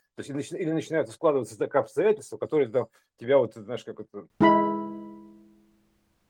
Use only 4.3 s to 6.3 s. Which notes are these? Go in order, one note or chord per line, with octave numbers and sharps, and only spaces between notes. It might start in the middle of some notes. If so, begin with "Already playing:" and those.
G#3 E4 B5